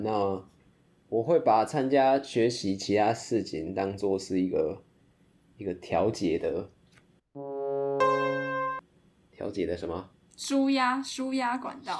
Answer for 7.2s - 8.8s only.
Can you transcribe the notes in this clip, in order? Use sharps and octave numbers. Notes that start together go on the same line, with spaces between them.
C#3
C5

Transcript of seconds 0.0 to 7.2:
那我会把参加学习其他事情当做是一个一个调节的